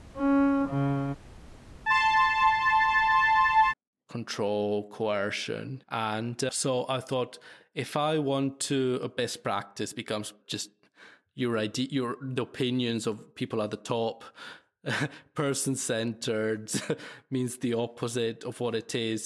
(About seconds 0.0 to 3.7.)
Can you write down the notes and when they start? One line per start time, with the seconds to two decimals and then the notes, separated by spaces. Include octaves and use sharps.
0.17 C#4
0.69 C#3
1.86 A5 C6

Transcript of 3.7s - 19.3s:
control, coercion. And uh, so I thought if I want to, a best practice becomes just your idea, your, the opinions of people at the top person centered means the opposite of what it is.